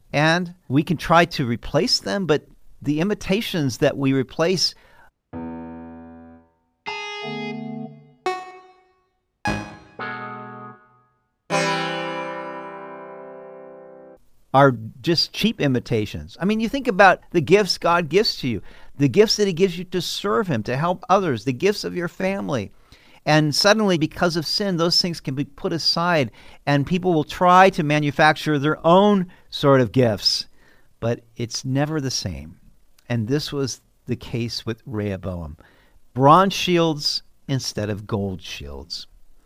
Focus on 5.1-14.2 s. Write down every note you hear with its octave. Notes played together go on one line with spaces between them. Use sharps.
E2
G#4 A5 E7 F7
D3 A3 B3
F#4
A1 G#2 G#5
B2 G#3 A4
E3 G3 C4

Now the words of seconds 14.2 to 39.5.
are just cheap imitations. I mean, you think about the gifts God gives to you, the gifts that He gives you to serve Him, to help others, the gifts of your family. And suddenly, because of sin, those things can be put aside, and people will try to manufacture their own sort of gifts. But it's never the same. And this was the case with Rehoboam bronze shields instead of gold shields.